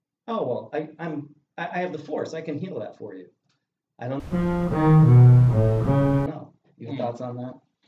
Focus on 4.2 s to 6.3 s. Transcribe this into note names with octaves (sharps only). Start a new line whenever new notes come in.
F3
D#3
B2
A2
C#3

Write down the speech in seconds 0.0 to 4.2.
oh well, I, I'm I, I have the Force, I can heal that for you. I don't